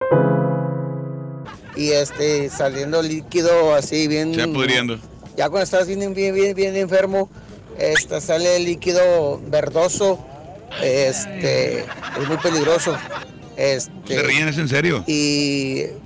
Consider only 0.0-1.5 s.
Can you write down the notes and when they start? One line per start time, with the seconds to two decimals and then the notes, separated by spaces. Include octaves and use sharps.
0.01 C5
0.11 C#3 E3 G#3 C4 B4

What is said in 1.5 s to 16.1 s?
y este, saliendo líquido así bien. Va pudriendo. Ya cuando estás bien, bien, bien, bien enfermo, este, sale líquido verdoso, este, es muy peligroso. Este, ¿Se ríen? ¿Es en serio? y